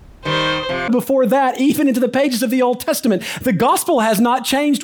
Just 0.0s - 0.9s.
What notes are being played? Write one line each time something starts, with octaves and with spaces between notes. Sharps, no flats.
D#3 G3 C5
C3 F3